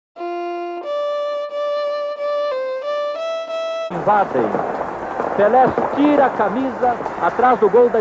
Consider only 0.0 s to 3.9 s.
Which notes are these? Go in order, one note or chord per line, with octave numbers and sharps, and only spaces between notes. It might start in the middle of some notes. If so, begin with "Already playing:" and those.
F4
D5
D5
D5
C5
D5
E5
E5